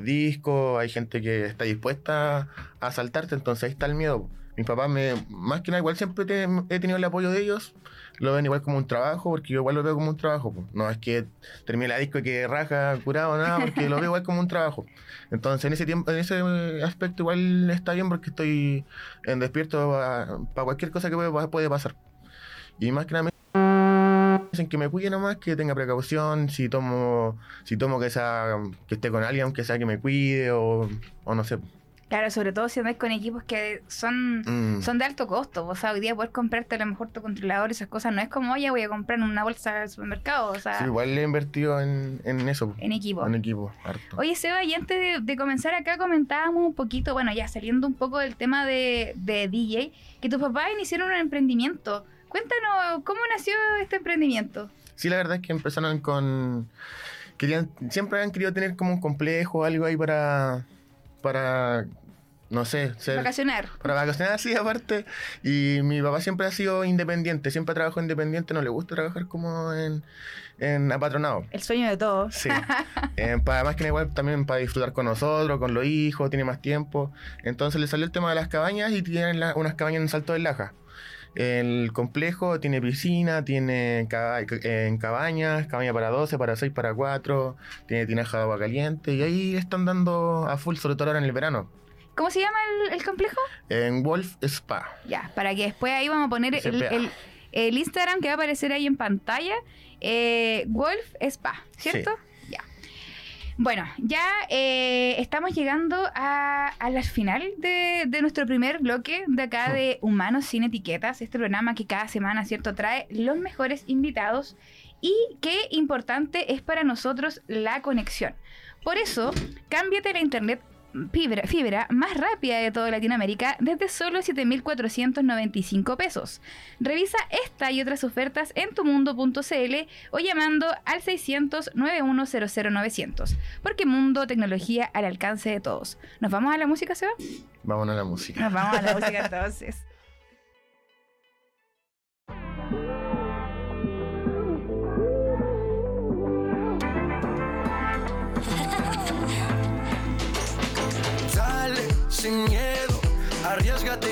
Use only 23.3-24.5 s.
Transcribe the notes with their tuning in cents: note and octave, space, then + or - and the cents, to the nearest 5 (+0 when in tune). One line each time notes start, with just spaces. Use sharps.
G3 -30